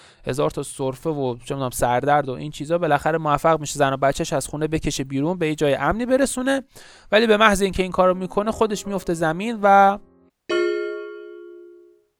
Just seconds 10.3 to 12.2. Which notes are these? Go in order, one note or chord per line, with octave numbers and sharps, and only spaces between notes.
F4 G#4 D#5 C#6 F6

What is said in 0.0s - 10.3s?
هزار تا سرفه و چه سردرد و این چیزا بالاخره موفق میشه زن و بچهش از خونه بکشه بیرون به یه جای امنی برسونه. ولی به محض اینکه این کارو می‌کنه خودش میفته زمین و